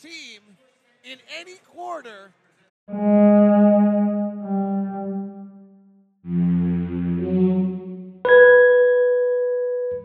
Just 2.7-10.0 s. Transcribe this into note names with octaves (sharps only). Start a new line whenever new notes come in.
G#3
G3
F2
F#3
B4 G#6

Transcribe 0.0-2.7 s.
team in any quarter.